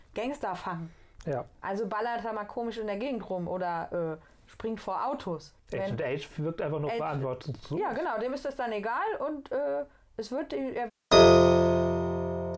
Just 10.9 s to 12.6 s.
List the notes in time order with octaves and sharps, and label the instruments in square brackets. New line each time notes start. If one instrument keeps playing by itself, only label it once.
[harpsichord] F2 C3 D#6